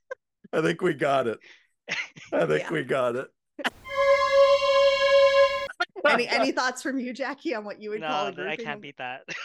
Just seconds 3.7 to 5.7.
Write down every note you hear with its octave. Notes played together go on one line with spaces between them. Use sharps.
C#5 C6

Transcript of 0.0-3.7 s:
I think we got it. I think Yeah. we got it.